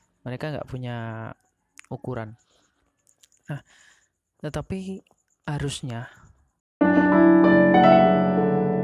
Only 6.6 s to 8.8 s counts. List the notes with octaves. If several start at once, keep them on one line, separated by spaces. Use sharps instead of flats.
F#2 D4
D4
F#2 E4
F#1 D5
F#1 F#5
E5
F#5
F#1
D3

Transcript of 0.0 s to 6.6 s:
mereka nggak punya ukuran. Nah tetapi harusnya